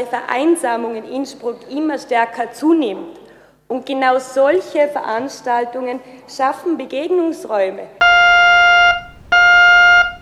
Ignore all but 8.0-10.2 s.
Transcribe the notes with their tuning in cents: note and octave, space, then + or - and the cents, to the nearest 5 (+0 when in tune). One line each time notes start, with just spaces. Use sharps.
F5 +10
F5 +20